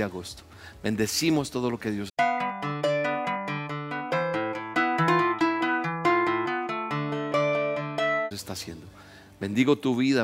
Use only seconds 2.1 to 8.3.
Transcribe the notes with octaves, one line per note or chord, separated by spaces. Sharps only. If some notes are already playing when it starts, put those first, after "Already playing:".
B3 F5
G3
D3
D3 D5
B3
G3
D3
D3
B3
E3 C5
A2
A2
B3 E4
E3
F4
A2
A2 E4
B3
E3
A2 F4
A2
B3
A3
D3
A3
D3 D5
A3
D3
A3 E5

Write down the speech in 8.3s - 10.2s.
está haciendo. Bendigo tu vida,